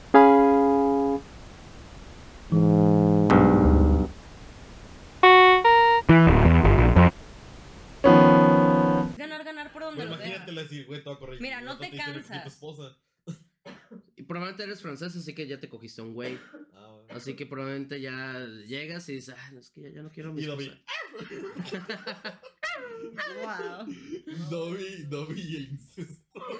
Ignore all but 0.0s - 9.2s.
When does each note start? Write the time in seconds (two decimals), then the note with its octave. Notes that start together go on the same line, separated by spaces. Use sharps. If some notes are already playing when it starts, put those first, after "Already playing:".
0.14 C#4 G#4 F5 G#5 B5
2.52 G#2 E3
3.30 B1 G2
3.65 D2
5.23 F#4
5.65 A#4
6.09 E3
6.27 D1
6.45 E2
6.64 G1
6.78 A#1
6.96 F2
8.04 D#3 F3 B3 C#4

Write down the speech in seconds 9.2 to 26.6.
ganar, ganar por donde Güey, lo veas. imagínate decir, güey, te voy a corregir. Mira, no el te dice, "Me cogí cansas". tu esposa. Y probablemente eres francés, así que ya te cogiste un güey. Ah, bueno. Así que probablemente ya llegas y dices, ah, es que ya, ya no quiero a mi Y esposa. Wow. Dobby, Dobby y el incesto.